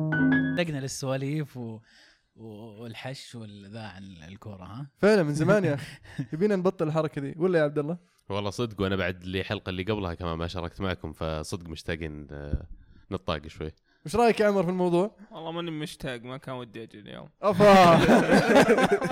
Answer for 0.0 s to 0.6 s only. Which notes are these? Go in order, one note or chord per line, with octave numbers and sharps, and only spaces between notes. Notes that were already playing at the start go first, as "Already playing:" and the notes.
Already playing: D#3
F#6
F2
G#6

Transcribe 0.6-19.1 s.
اشتقنا للسواليف و... والحش والذا عن الكورة ها؟ فعلا من زمان يا أخي. يبينا نبطل الحركة دي ولا يا عبد الله؟ والله صدق وأنا بعد اللي الحلقة اللي قبلها كمان ما شاركت معكم فصدق مشتاقين آه، نطقطق شوي. وش رأيك يا عمر في الموضوع؟ والله ماني مشتاق ما كان ودي أجي اليوم. أفا.